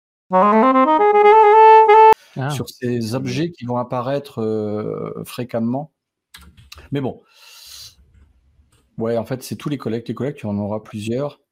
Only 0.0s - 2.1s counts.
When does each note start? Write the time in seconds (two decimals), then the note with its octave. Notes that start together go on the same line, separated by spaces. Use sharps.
0.32 F#3
0.42 G#3
0.52 A3
0.63 C4
0.73 C4
0.86 D#4
0.99 G#4
1.13 G#4
1.23 G#4
1.33 A4
1.43 G#4
1.53 A4
1.88 G#4
1.94 A4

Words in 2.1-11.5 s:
Ah. sur ces objets qui vont apparaître euh, fréquemment. Mais bon, ouais, en fait, c'est tous les collectes. Les collectes, tu en auras plusieurs